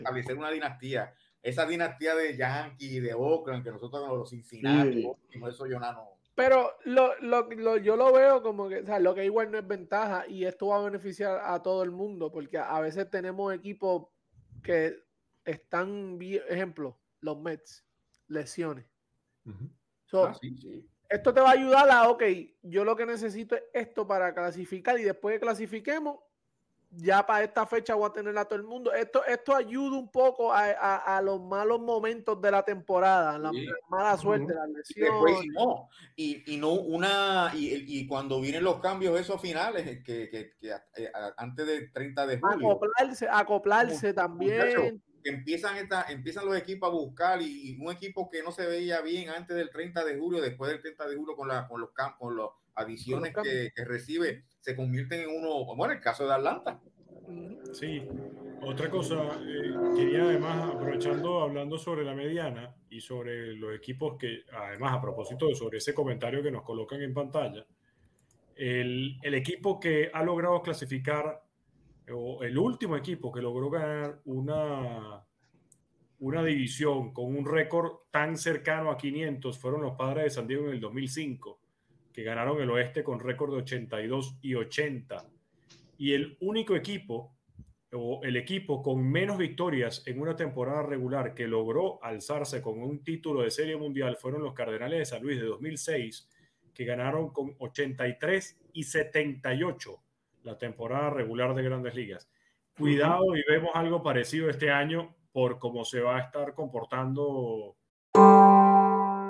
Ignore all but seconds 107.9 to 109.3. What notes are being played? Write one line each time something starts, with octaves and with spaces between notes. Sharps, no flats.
G3 A4 G5 C6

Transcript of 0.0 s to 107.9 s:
establecer una dinastía. Esa dinastía de Yankee, de Oakland, que nosotros los Cincinnati, Sí. Eso yo no. Pero lo, lo- lo- yo lo veo como que, o sea, lo que igual no es ventaja y esto va a beneficiar a todo el mundo, porque a veces tenemos equipos que están, ejemplo, los Mets, lesiones. So, Ah, sí, sí. Esto te va a ayudar a, ok, yo lo que necesito es esto para clasificar y después que clasifiquemos, ya para esta fecha voy a tener a todo el mundo. Esto, esto ayuda un poco a, los malos momentos de la temporada, la mala suerte, la lesión. Y, y, no una, y, cuando vienen los cambios esos finales, que, que, eh, antes del 30 de julio. Acoplarse, acoplarse también. Empiezan, esta, empiezan los equipos a buscar y, un equipo que no se veía bien antes del 30 de julio, después del 30 de julio con, la, con los campos, las adiciones que, que recibe se convierten en uno, bueno, el caso de Atlanta. Sí, otra cosa, eh, quería además, aprovechando, hablando sobre la mediana y sobre los equipos que, además, a propósito de sobre ese comentario que nos colocan en pantalla, el, el equipo que ha logrado clasificar, el último equipo que logró ganar una, una división con un récord tan cercano a 500 fueron los padres de San Diego en el 2005 que ganaron el oeste con récord de 82 y 80. Y el único equipo, o el equipo con menos victorias en una temporada regular que logró alzarse con un título de serie mundial fueron los Cardenales de San Luis de 2006, que ganaron con 83 y 78 la temporada regular de grandes ligas. Cuidado y vemos algo parecido este año por cómo se va a estar comportando